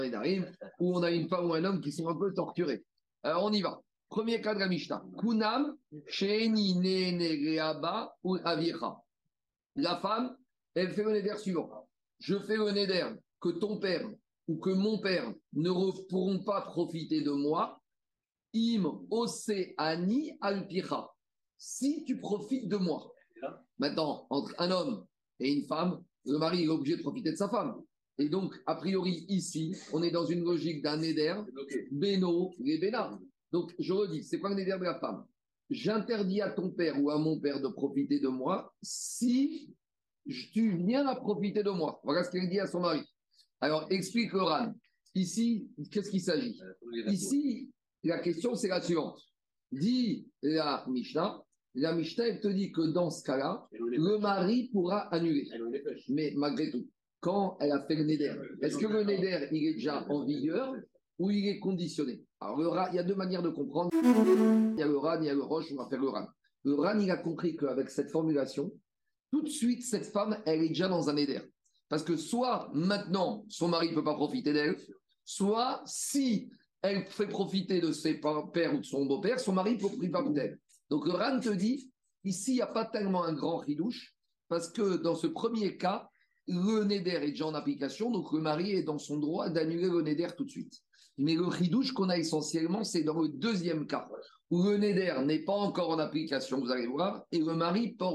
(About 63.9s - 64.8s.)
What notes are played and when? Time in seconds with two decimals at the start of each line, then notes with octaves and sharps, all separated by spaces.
63.92 E4
64.03 B3
64.14 A3
64.25 F#4
64.36 A3